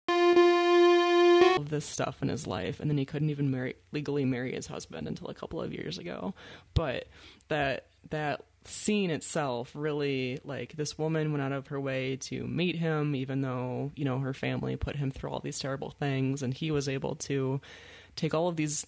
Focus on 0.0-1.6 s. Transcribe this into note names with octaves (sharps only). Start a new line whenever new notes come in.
F4
F4
F#4